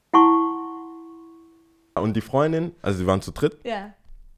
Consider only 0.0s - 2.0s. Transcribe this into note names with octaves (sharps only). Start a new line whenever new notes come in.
E4 F#5 A5 A#5 C6 C#6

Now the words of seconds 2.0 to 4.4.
Und die Freundin, also sie waren zu dritt, Ja.